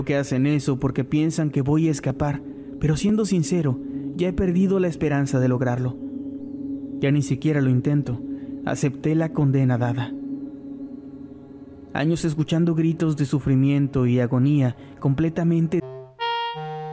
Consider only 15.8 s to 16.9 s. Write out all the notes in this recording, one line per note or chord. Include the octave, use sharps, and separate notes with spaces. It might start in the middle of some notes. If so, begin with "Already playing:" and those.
Already playing: C3
A#4
D#3